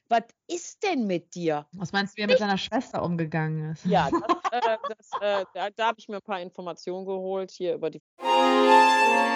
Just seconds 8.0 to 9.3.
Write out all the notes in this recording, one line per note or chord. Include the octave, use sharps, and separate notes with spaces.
C4 F4 G#4 A#5
A5
A#3 C#4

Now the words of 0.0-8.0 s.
Was ist denn mit dir? Was meinst du, wie er mit seiner Schwester umgegangen ist? Ja, das, äh, das, äh, da, da habe ich mir ein paar Informationen geholt hier über die